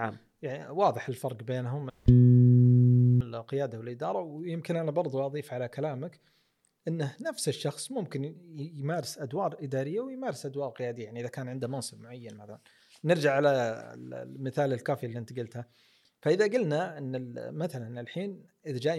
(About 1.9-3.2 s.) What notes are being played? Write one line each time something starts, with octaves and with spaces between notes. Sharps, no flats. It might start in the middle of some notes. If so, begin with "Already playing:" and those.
B2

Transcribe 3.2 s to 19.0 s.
القيادة والإدارة. ويمكن أنا برضو أضيف على كلامك انه نفس الشخص ممكن يمارس أدوار إدارية ويمارس أدوار قيادية. يعني إذا كان عنده منصب معين مثلا. نرجع على ال- المثال الكافي اللي أنت قلته. فإذا قلنا إن مثلا الحين إذا جاء